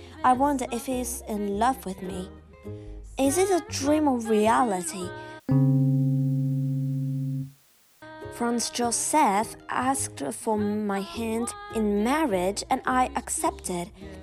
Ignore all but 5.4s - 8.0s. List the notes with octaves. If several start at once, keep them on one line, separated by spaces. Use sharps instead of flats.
C#3 C4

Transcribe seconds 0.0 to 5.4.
I wonder if he's in love with me. Is it a dream or reality?